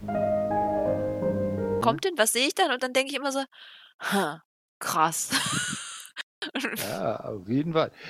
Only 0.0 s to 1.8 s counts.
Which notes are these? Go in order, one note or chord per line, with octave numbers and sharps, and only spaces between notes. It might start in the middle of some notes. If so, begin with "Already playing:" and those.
Already playing: G#1 G#2
F5
G#1 D#5
D#3 G#5
D#5
D5
G#1 C5
G2 C5
A#4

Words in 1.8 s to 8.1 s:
kommt denn? Was sehe ich dann? Und dann denke ich immer so: „Ha, krass.“ Ja, auf jeden Fall.